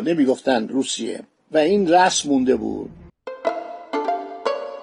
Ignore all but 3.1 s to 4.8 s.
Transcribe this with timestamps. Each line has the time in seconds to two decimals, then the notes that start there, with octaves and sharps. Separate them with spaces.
3.27 C5
3.45 E4 E5 F5
3.93 D4 F4 A4
4.05 G4 F5
4.45 B4 C#5 D5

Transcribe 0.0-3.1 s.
نمی‌گفتن روسیه. و این رسم مونده بود.